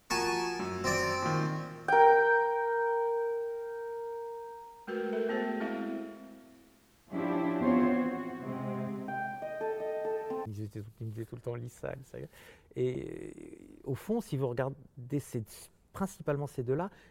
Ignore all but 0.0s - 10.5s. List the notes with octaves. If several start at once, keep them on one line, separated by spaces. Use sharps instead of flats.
F3 F#4 A#4 G#5 A5 C#6
F#2
C4 D5
A#2 D#3
A#4 G5
G#3 A3 F#4 A#4 B4
A4 A#4 E5
A3 B3 F#4 G#4 C5
G#3 C4 E4 E5 F5
F3 C#4 D4 E4 G4
E2 B3 C4 F4 C5 C#5
F#4
C3 G#3 C4
G5
D#5
A4
D#5
A4
C4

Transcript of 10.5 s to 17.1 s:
me disait, il me disait tout le temps, lis ça, lis ça. Et au fond, si vous regardez ces, principalement ces deux-là,